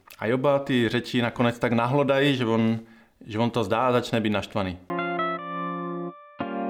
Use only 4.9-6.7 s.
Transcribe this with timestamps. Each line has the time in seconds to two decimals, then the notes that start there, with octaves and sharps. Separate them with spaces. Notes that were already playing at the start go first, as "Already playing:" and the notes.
Already playing: F3 C#4 F4
4.99 F5
5.19 E5
5.39 D5
6.40 G3 A#3 C#4 F4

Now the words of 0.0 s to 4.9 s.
a Joba ty řeči nakonec tak nahlodají, že on, že on to zdá a začne být naštvaný.